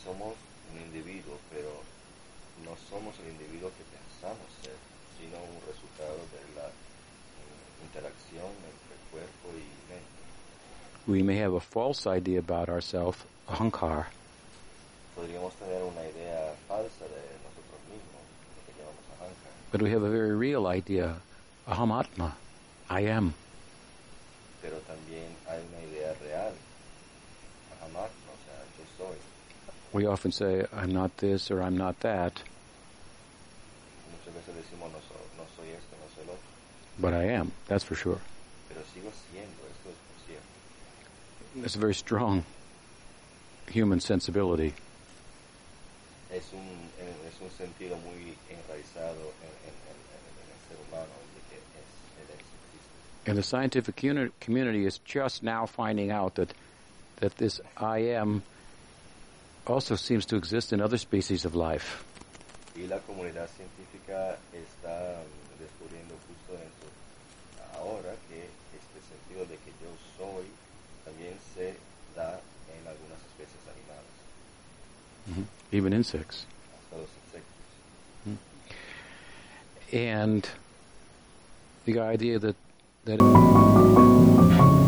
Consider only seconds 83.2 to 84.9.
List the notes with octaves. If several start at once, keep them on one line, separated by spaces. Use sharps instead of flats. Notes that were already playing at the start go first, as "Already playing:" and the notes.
Already playing: G#2 F#3 B3 C#6 D6
A1 B5
G#2 C#6
F#3 D6
B3 C#6
A1
F2 D6
C#3 C#6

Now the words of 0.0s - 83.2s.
somos un individuo, pero no somos el individuo que pensamos ser, sino un resultado de la eh, interacción entre cuerpo y mente. We may have a false idea about ourselves, ahankar, Podríamos tener una idea falsa de nosotros mismos, lo que llamamos ahankar, but we have a very real idea, ahamatma, I am. pero también hay una idea real, ahamatma, o sea, yo soy. We often say, I'm not this or I'm not that, Muchas veces decimos no soy, no soy esto, no soy lo otro, but I am, that's for sure. pero sigo siendo, esto es por cierto. It's a very strong human sensibility. es un, es un sentido muy enraizado en, en- en- en- en el ser humano de que es, él es, existe. And the scientific uni- community is just now finding out that that this I am also seems to exist in other species of life. Y la comunidad científica está mm, descubriendo justo eso ahora que este sentido de que yo soy también se da en algunas especies animales, even insects. hasta los insectos. And the idea that that